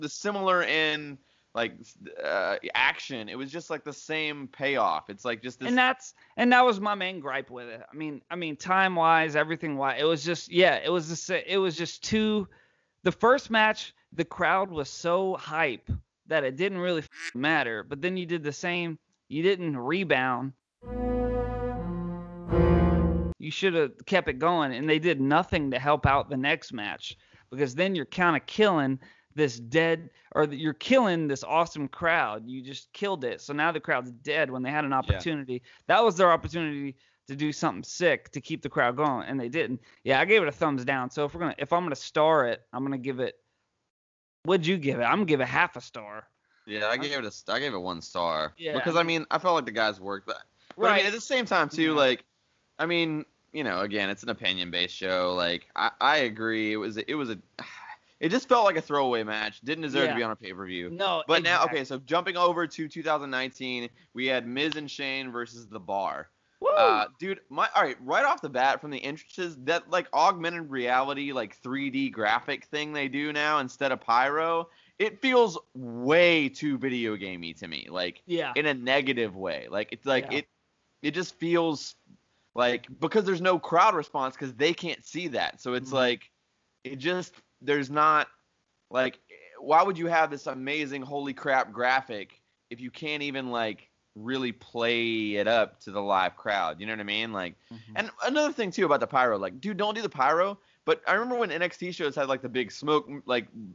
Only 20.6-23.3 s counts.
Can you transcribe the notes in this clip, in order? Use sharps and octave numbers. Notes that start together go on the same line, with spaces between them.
A1 B3
F3
A#1 D#2 E3 F3